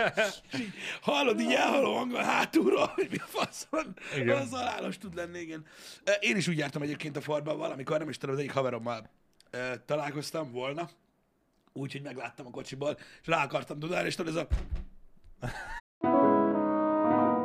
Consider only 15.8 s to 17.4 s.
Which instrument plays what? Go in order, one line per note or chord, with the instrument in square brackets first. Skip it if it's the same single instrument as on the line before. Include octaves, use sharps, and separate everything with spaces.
[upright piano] B3 [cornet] E4
[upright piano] C#4
G#3 B3
[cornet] D#4
[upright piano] A#3
B3
A#3
B3